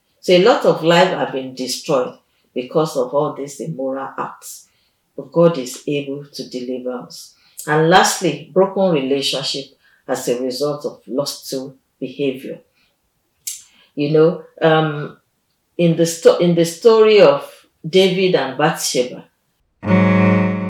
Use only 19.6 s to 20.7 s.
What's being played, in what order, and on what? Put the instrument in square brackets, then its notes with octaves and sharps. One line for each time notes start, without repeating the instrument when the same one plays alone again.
[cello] G#2 F#3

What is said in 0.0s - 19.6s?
So a lot of lives have been destroyed because of all these immoral acts. But God is able to deliver us. And lastly, broken relationship as a result of lustful behavior. You know, um, in the sto- in the story of David and Bathsheba,